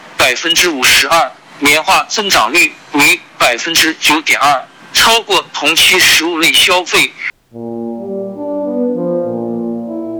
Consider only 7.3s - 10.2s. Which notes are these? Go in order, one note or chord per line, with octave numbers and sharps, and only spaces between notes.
A#2
G3
D4
B3
F3
A#2
E4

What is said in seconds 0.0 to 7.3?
百分之五十二，年化增长率为百分之九点二，超过同期食物类消费